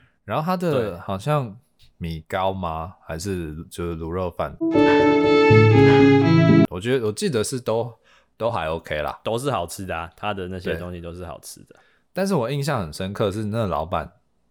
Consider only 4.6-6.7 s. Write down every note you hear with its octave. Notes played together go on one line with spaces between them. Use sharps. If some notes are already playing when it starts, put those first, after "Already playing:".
Already playing: E4
D4 A4
D4
D4 A4
A2
C#3 G#4
C#3
E3 E4
G#3